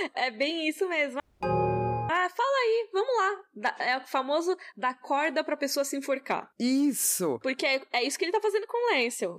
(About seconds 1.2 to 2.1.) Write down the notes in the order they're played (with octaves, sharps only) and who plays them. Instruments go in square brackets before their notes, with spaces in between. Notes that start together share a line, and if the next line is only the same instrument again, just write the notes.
[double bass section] D#2 A#2 [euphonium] F#3 [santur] G#4 C5 [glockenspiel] G#5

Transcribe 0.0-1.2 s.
É bem isso mesmo.